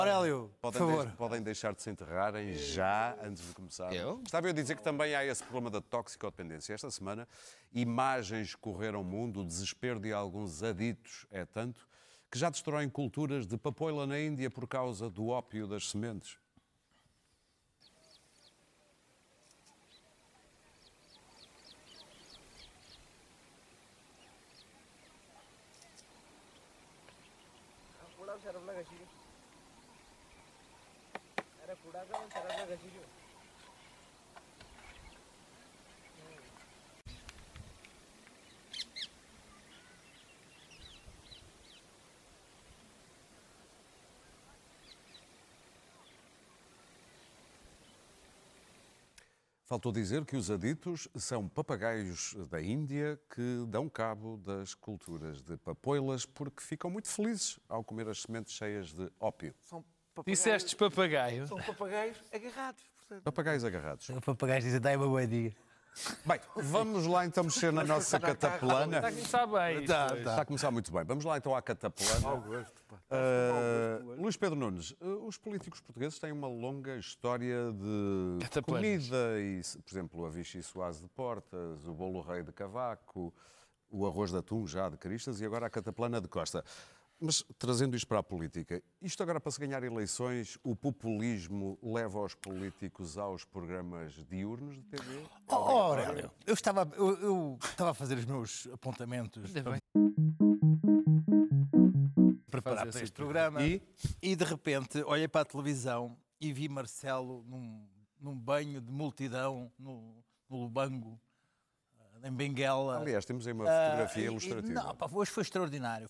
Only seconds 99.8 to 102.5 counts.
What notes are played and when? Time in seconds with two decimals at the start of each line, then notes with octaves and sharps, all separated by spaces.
99.95 G#3 D#4
100.18 D#3
100.40 G#3 D#4
100.62 D#3
100.84 G#3 D#4
101.06 D#3
101.28 G#3 D#4
101.51 C#3
101.73 F#3 B3 D#4
101.94 C#3
102.17 F#3 B3 D#4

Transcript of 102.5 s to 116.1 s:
preparar para esse este programa E? e de repente olhei para a televisão e vi Marcelo num, num banho de multidão no, no Lubango, em Benguela. Aliás, temos aí uma Ah, fotografia e- ilustrativa. Não, pá, hoje foi extraordinário.